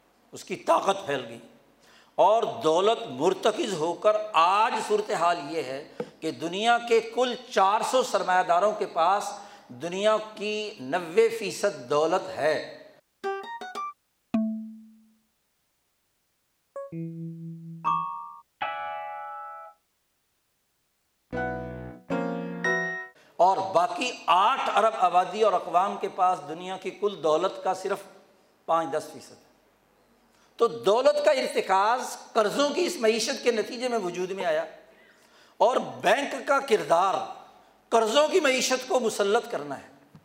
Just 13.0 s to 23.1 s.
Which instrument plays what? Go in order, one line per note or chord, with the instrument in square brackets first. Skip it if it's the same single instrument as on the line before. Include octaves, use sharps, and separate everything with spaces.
[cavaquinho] G4
A#5
F#5
D6
[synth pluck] A3
[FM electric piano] C#5
E3
[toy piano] A#5 C#6 D6
[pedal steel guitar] D5 E5 F#5 G#5
[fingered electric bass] B1 [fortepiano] B3 E4 F#5
[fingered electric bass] F3 [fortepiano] A#3 C4 C#4
[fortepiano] F#4 B4 E5 [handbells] A#6